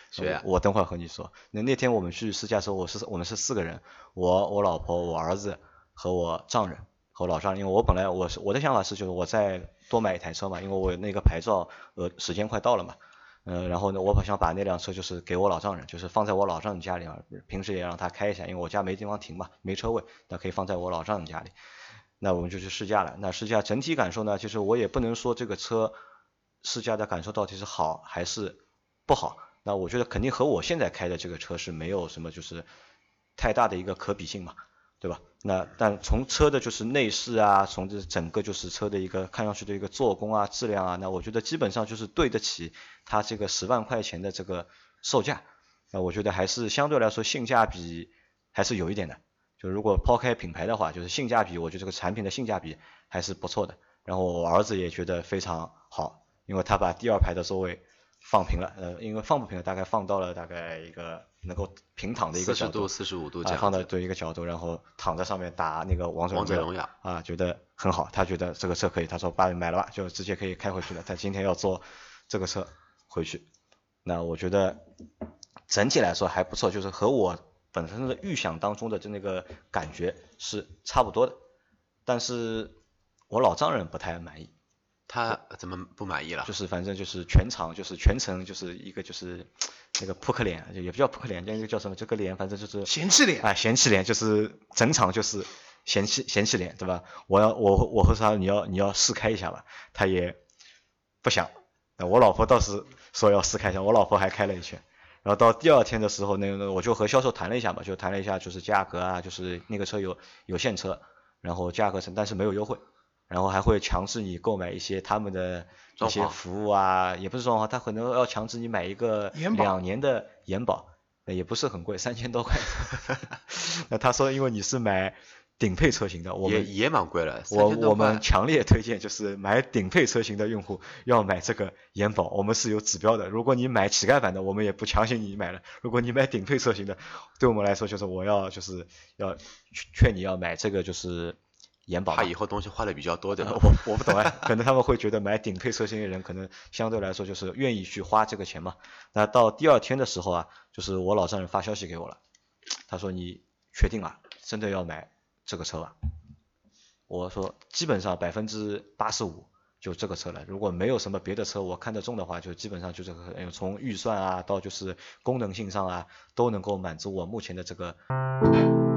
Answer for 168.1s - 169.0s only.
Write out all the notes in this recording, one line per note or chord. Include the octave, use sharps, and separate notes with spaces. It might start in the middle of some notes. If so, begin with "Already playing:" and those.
Already playing: C3
C3 E3 A3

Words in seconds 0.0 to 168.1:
谁啊？我等会儿和你说。那那天我们去试驾时候，我是我们是四个人，我我老婆我儿子和我丈人和我老丈人。因为我本来我是我的想法是，就是我再多买一台车嘛，因为我那个牌照呃时间快到了嘛。嗯，然后呢，我想把那辆车就是给我老丈人，就是放在我老丈人家里啊，平时也让他开一下，因为我家没地方停嘛，没车位，那可以放在我老丈人家里。那我们就去试驾了。那试驾整体感受呢？其实我也不能说这个车试驾的感受到底是好还是不好。那我觉得肯定和我现在开的这个车是没有什么就是太大的一个可比性嘛，对吧？那但从车的就是内饰啊，从这整个就是车的一个看上去的一个做工啊、质量啊，那我觉得基本上就是对得起它这个十万块钱的这个售价。那我觉得还是相对来说性价比还是有一点的。就如果抛开品牌的话，就是性价比，我觉得这个产品的性价比还是不错的。然后我儿子也觉得非常好，因为他把第二排的座位放平了，呃，因为放不平了，大概放到了大概一个能够平躺的一个角度，四十度、四十五度，放到对一个角度，然后躺在上面打那个王者荣耀啊，觉得很好。他觉得这个车可以，他说爸买了吧，就直接可以开回去了。他今天要坐这个车回去，那我觉得整体来说还不错，就是和我。本身的预想当中的就那个感觉是差不多的，但是我老丈人不太满意。他怎么不满意了？就是反正就是全场就是全程就是一个就是那个扑克脸，就也不叫扑克脸，叫一个叫什么？这个脸反正就是嫌弃脸啊，嫌弃脸就是整场就是嫌弃嫌弃脸，对吧？我要我我和他你要你要试开一下吧，他也不想。那我老婆倒是说要试开一下，我老婆还开了一圈。然后到第二天的时候，那个我就和销售谈了一下嘛，就谈了一下，就是价格啊，就是那个车有有现车，然后价格是但是没有优惠，然后还会强制你购买一些他们的一些服务啊，也不是装潢，他可能要强制你买一个两年的延保，也不是很贵，三千多块。那他说，因为你是买顶配车型的，我们也也蛮贵了，我我们强烈推荐，就是买顶配车型的用户要买这个延保，我们是有指标的。如果你买乞丐版的，我们也不强行你买了。如果你买顶配车型的，对我们来说就是我要就是要劝劝你要买这个就是延保嘛。怕以后东西花的比较多，对吧？我我不懂啊，可能他们会觉得买顶配车型的人可能相对来说就是愿意去花这个钱嘛。那到第二天的时候啊，就是我老丈人发消息给我了，他说你确定啊，真的要买这个车吧？我说基本上百分之八十五就这个车了，如果没有什么别的车我看得中的话，就基本上就这个车，从预算啊到就是功能性上啊都能够满足我目前的这个